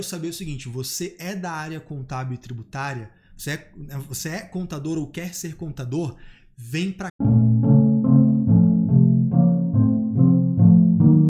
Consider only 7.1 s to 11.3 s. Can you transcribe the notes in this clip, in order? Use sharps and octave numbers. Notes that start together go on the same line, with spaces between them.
A#2 A3 C#4
C#3 A3 C#4
C#3 A3 C4
A2 F3 A3 C#4
C3 F3 A3
C#3 F3 A#3 C#4
A2 A3 C4
C3 F3 C4
A2 F3 A3
D#3 F#3 A#3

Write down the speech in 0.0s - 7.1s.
saber o seguinte: você é da área contábil e tributária? Você é, você é contador ou quer ser contador? Vem para